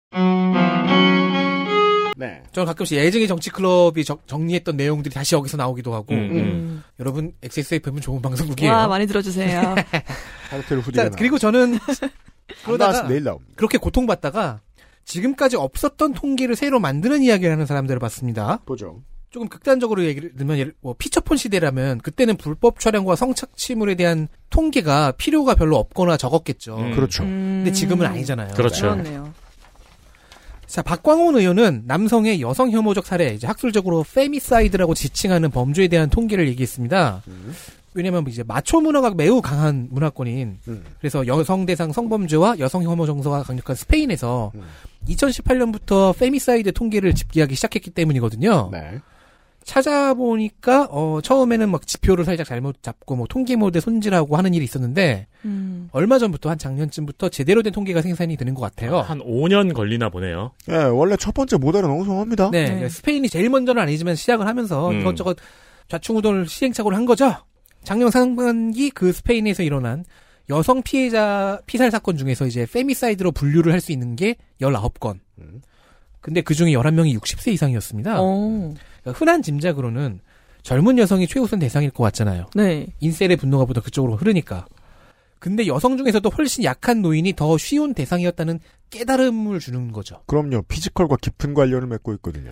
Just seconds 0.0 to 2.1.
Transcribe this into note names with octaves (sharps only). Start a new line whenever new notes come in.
F#3
E3 F3 B3
F#3 C#4
C#4
G#4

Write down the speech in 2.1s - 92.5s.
네. 저는 가끔씩 애정의 정치 클럽이 정- 정리했던 내용들이 다시 여기서 나오기도 하고 음, 음. 여러분 XSFM은 좋은 방송국이에요. 와, 많이 들어주세요. 자, 그리고 저는 그러다가 내일 나옵니다. 그렇게 고통받다가 지금까지 없었던 통계를 새로 만드는 이야기를 하는 사람들을 봤습니다. 보죠. 조금 극단적으로 얘기를 들면 예를- 뭐 피처폰 시대라면 그때는 불법 촬영과 성착취물에 대한 통계가 필요가 별로 없거나 적었겠죠. 음. 그렇죠. 근데 지금은 아니잖아요. 그렇죠. 그렇네요. 자, 박광온 의원은 남성의 여성 혐오적 사례, 이제 학술적으로 femicide라고 지칭하는 범죄에 대한 통계를 얘기했습니다. 왜냐면 이제 마초 문화가 매우 강한 문화권인 음. 그래서 여성 대상 성범죄와 여성 혐오 정서가 강력한 스페인에서 음. 2018년부터 femicide 통계를 집계하기 시작했기 때문이거든요. 네. 찾아보니까 어 처음에는 막 지표를 살짝 잘못 잡고 뭐 통계 모델 손질하고 하는 일이 있었는데 음. 얼마 전부터 한 작년쯤부터 제대로 된 통계가 생산이 되는 것 같아요. 한 5년 걸리나 보네요. 예, 원래 첫 번째 모델은 엉성합니다. 네, 그러니까 스페인이 제일 먼저는 아니지만 시작을 하면서 음. 이것저것 좌충우돌 시행착오를 한 거죠. 작년 상반기 그 스페인에서 일어난 여성 피해자 피살 사건 중에서 이제 femicide로 분류를 할 수 있는 게 19건. 근데 그 중에 11명이 60세 이상이었습니다. 어. 그러니까 흔한 짐작으로는 젊은 여성이 최우선 대상일 것 같잖아요. 네. incel의 분노가 보다 그쪽으로 흐르니까. 근데 여성 중에서도 훨씬 약한 노인이 더 쉬운 대상이었다는 깨달음을 주는 거죠. 그럼요. physical과 깊은 관련을 맺고 있거든요.